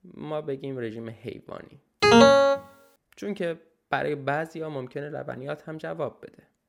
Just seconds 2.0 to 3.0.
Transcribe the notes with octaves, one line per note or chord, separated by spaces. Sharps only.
G#4
A#3
C#4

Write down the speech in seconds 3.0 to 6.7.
چون که برای بعضی ها ممکنه لبنیات هم جواب بده.